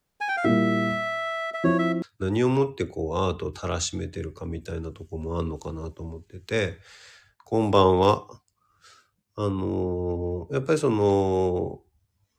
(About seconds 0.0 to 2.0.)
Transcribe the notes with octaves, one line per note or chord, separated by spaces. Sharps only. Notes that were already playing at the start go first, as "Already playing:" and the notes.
G#5
G5
F5
A#2 G3 A#3 E4 E5
E5
F3 C4 E4 C#5
E5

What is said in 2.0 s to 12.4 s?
何をもってこうアートをたらしめてるかみたいなとこもあるのかなと思ってて、こんばんは。あのーやっぱりその、